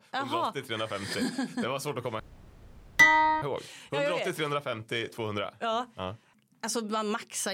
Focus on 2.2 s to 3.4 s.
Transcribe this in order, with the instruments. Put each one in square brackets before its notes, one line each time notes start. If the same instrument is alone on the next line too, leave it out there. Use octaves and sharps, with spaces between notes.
[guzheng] D#4 [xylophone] B6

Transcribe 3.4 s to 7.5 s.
ihåg. Ja, jag 180, vet. 350, 200. Ja. Ja. Alltså man maxar